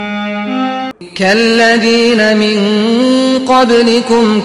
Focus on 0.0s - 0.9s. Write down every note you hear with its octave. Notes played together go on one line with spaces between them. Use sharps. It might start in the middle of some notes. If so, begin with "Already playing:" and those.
Already playing: G#3
C4